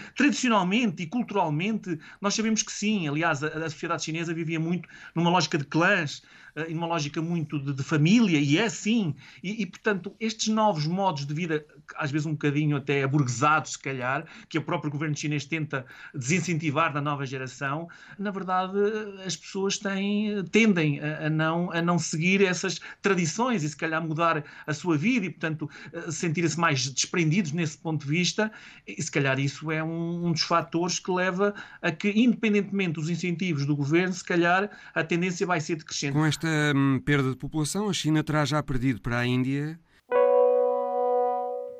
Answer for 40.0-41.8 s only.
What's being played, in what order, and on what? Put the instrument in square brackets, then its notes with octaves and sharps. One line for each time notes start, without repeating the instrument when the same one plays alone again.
[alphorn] B3 [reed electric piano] B4 C#5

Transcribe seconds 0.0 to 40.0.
Tradicionalmente e culturalmente, nós sabemos que sim. Aliás, a, a sociedade chinesa vivia muito numa lógica de clãs, uh, numa lógica muito de, de, família, e é assim. E, e, portanto, estes novos modos de vida, às vezes um bocadinho até aburguesados, se calhar, que o próprio governo chinês tenta desincentivar da nova geração, na verdade as pessoas têm, tendem a, a não, a não seguir essas tradições e se calhar mudar a sua vida e, portanto, sentirem-se mais desprendidos nesse ponto de vista e se calhar isso é um, um dos fatores que leva a que, independentemente dos incentivos do governo, se calhar a tendência vai ser decrescente. Com esta hum, perda de população, a China terá já perdido para a Índia